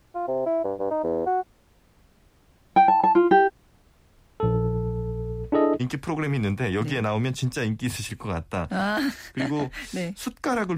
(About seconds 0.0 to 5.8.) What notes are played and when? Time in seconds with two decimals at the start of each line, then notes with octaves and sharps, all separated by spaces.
0.14 F4
0.28 C3
0.46 E4
0.64 G2
0.79 G2
0.91 D#4
1.03 E2
1.26 F#4
2.76 G5
2.88 A5
3.04 A5
3.15 F4
3.31 G4
4.40 A#1 A4
5.52 D4 E4 G#4 A4 D#5